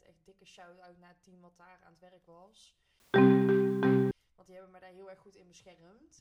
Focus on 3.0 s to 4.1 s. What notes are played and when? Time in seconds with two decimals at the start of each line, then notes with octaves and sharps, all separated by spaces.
3.14 C3 G3 C4 G4
3.49 G4
3.83 C3 G3 C4 G4